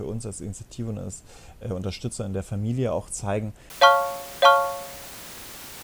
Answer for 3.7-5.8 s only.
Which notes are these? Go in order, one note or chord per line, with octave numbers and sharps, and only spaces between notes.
C#5 F5 A5 C#6 F6
C#5 F5 A5 C#6 F6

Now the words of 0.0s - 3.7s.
uns als Initiative und als äh, Unterstützer in der Familie auch zeigen,